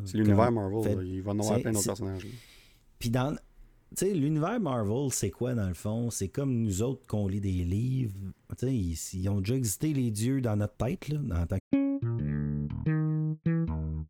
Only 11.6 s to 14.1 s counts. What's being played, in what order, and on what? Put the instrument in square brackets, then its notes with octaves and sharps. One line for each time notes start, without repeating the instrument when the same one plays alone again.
[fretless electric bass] C#4
A#2
D2
D#1
D#3
E3
D#2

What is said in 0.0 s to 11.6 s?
C'est l'univers Marvel, fait- il va en avoir plein d'autres personnages. Puis dans. Tu sais, l'univers Marvel, c'est quoi dans le fond? C'est comme nous autres qu'on lit des livres. Tu sais, ils, ils ont déjà existé les dieux dans notre tête, là, en tant